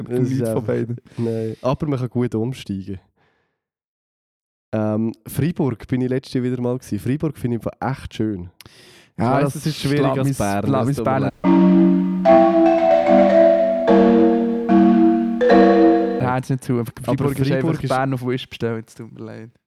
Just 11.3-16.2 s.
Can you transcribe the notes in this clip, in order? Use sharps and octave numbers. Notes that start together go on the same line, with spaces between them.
F#3 C#4 E4
G3 B3 E4 E5 G5
F#5
E5
D5 F#5
G3 B3 E4 E5
D5
C#5 E5
G3 A#3 E4 A#4 C#5
G3 A#3 E4
B4
G3 B3 E4 A#4 C#5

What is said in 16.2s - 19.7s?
Herz nicht zu. Aber Freiburg, ist Bern auf Wisch bestellt, es tut mir leid.